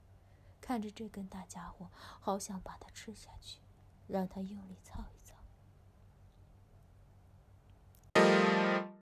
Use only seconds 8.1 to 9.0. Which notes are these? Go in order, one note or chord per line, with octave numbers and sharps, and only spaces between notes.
F3 G3 A3 F4 A#4 D#5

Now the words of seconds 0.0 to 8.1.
看着这根大家伙，好想把它吃下去，让他用力操一操。